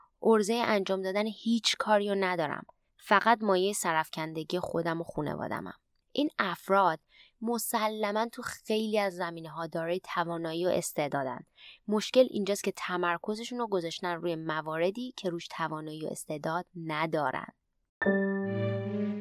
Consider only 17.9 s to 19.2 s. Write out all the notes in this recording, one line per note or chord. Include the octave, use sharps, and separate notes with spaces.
G3 A6
A2 D5
G#3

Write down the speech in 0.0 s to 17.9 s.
ارزه انجام دادن هیچ کاری رو ندارم. فقط مایه سرفکندگی خودم و خونوادمم این افراد مسلما تو خیلی از زمینه ها دارای توانایی و استعدادن. مشکل اینجاست که تمرکزشون رو گذاشتن روی مواردی که روش توانایی و استعداد ندارن.